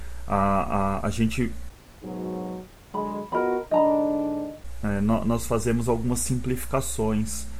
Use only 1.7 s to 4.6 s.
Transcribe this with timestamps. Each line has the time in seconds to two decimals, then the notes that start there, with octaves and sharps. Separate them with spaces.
2.03 G#2 B2 F#3
2.94 D3 F#3 G#3 B5
3.32 B3 F4 F#4 A#4 D#5 B5
3.71 G#2 D3 D4 D#5 A#5 B5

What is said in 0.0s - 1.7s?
a, a, a gente,